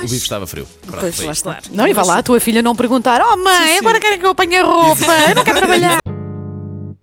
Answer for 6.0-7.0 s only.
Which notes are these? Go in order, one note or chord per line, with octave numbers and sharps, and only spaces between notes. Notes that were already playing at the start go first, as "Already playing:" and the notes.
G2 D3 F3 G#3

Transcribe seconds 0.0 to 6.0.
Pois. O bife estava frio. Pronto, Pois, lá está. Claro. Não, e vá lá a tua filha não perguntar: Oh mãe, sim. agora querem que eu apanhe a roupa, eu não quero trabalhar.